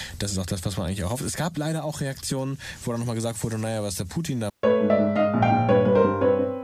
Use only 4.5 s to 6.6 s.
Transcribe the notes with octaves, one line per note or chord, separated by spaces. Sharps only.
A3 B4 C#5
G#2
D5 E5
G#2
G#2 D#5 F5
A#1
F5 G5
A#1
G2 B4 C#5
G3 B4
A#4 C5
G2
C4 B4 C#5
C4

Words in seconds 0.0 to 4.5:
das ist auch das, was man eigentlich erhofft. Es gab leider auch Reaktionen, wo dann nochmal gesagt wurde, naja, was der Putin da